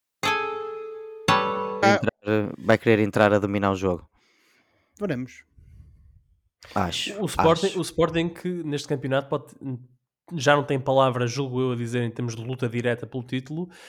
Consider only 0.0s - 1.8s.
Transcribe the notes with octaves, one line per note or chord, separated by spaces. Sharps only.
G#4 A4 G#5
G3 A4 B4 C#5 A5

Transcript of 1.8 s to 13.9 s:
querer entrar, vai querer entrar a dominar o jogo. Veremos. Acho. O Sporting, acho. O Sporting que neste campeonato pode, já não tem palavras, julgo eu, a dizer em termos de luta direta pelo título,